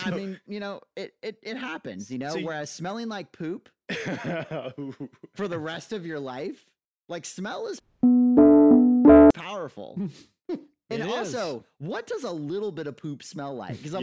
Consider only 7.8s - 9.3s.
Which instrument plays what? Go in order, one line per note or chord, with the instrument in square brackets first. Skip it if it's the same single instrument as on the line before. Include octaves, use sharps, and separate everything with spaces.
[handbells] B3
D4 A4 E5
B3
D4 A4 E5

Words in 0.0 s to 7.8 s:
I mean, you know, it, it, it happens, you know, So you- whereas smelling like poop oh. for the rest of your life, like smell is